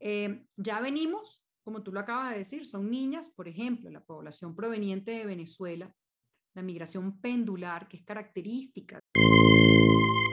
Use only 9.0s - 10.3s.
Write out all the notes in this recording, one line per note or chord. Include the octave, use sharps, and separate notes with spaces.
A1 C6